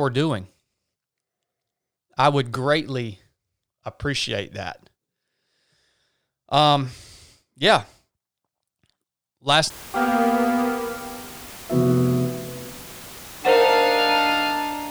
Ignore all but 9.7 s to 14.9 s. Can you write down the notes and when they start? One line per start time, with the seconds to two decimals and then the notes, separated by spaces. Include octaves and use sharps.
9.94 A#3 B3 G4 F5
11.69 F1 B3 F#4 E5
13.45 D4 D#4 A#4 C5 F5 F#5 A5